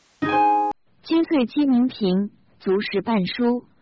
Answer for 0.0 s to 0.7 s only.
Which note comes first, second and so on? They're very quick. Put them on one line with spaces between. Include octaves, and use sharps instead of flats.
D#4 G#4 G#5 C5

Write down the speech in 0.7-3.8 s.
今岁鸡鸣平，足食半书，